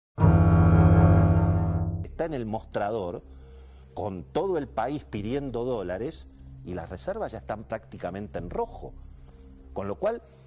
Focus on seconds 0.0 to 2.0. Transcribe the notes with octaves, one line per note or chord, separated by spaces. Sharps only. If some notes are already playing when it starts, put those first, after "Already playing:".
G1 E2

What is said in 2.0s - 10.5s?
está en el mostrador con todo el país pidiendo dólares y las reservas ya están prácticamente en rojo. Con lo cual